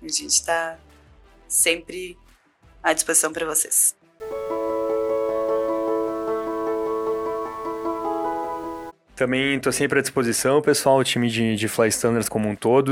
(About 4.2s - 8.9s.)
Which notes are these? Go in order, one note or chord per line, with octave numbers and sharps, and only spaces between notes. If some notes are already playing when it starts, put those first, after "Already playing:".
Already playing: A4 E5
C#5
E4
E5
A4
C#5
A3
A3
E4
A4
A3
A3
E4
A4
A3
A3
E4
A4
E4
E4
G#4
B4
E4
E4